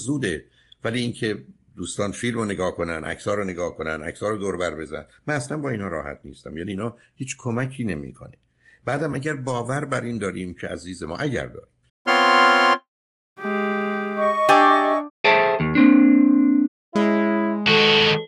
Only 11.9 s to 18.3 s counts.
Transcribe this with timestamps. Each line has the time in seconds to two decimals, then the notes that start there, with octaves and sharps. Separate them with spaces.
12.07 B3 C4 F4 C#5 C6 F6
13.40 G#3 G4
14.17 D#5 C#6
14.49 D4 G4 G#4 D5 E5
15.24 G#4 A4 C5 E5 G5 A5
15.60 D#2
15.75 A#3 C4 D4
16.95 G#3 C#4 E4
17.68 B1 D#3 F#4 A4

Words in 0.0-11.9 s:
زوده ولی اینکه دوستان فیلم رو نگاه کنن عکس رو نگاه کنن عکس رو دور بر بزن. من اصلا با اینا راحت نیستم. یعنی اینا هیچ کمکی نمی‌کنه. بعدم اگر باور بر این داریم که عزیز ما اگر داریم